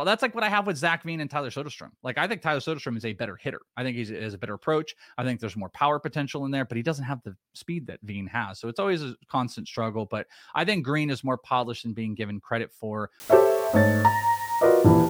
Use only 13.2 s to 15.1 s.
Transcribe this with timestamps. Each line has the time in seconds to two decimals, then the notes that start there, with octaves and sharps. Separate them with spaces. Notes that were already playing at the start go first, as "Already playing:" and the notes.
13.30 G4 A4 C5 C#5 E5
13.73 G#2 A3 C#5 A6
14.05 A#5
14.61 F4 F#4 A#4 B4 D5 D#5
14.84 D#1 A#2 E3 E4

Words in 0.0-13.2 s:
That's like what I have with Zach Veen and Tyler Soderstrom. Like I think Tyler Soderstrom is a better hitter. I think he has a better approach. I think there's more power potential in there, but he doesn't have the speed that Veen has. So it's always a constant struggle. But I think Greene is more polished than being given credit for.